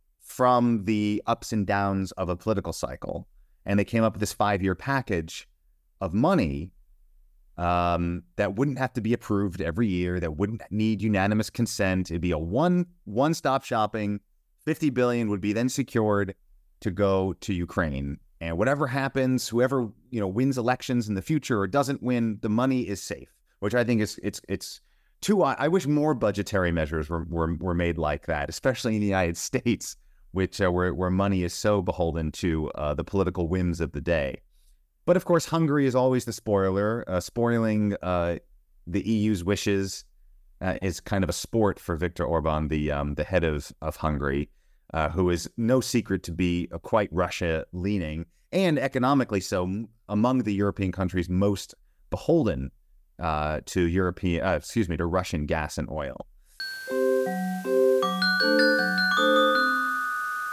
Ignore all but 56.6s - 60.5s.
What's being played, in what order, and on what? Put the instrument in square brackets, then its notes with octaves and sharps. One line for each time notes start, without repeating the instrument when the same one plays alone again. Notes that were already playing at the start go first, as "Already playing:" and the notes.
Already playing: [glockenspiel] G6
[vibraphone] C4 G4 C5
F#3
C4 G4 C5
[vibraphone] F#3 [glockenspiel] D6
[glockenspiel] F#6
[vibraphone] A3 D4 A4 C5 [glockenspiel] G6
[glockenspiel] F#6 A6
[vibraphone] F#3 [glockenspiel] G6
[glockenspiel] F#6
D6
[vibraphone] A3 D4 A4 C5 [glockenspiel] D#6
[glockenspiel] D#6
[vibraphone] C4 [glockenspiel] F#6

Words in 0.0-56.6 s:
from the ups and downs of a political cycle. And they came up with this five year package of money um, that wouldn't have to be approved every year, that wouldn't need unanimous consent. It'd be a one one stop shopping. 50 billion would be then secured to go to Ukraine. And whatever happens, whoever you know wins elections in the future or doesn't win, the money is safe. Which I think is it's it's too. I wish more budgetary measures were, were were made like that, especially in the United States, which uh, where where money is so beholden to uh, the political whims of the day. But of course, Hungary is always the spoiler, uh, spoiling uh, the EU's wishes uh, is kind of a sport for Viktor Orban, the um, the head of of Hungary, uh, who is no secret to be quite Russia leaning and economically so among the European countries most beholden to European, excuse me, to Russian gas and oil.